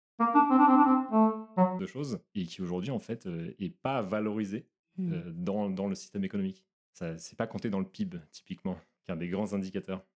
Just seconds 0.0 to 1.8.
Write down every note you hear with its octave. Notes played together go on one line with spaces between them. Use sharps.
A#3
D4
C4
D4
C4
D4
C4
A3
F#3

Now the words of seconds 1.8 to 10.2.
de choses et qui, aujourd'hui, en fait, euh, est pas valorisée Hmm. euh, dans, dans le système économique. Ça, c'est pas compté dans le PIB, typiquement, qui est un des grands indicateurs.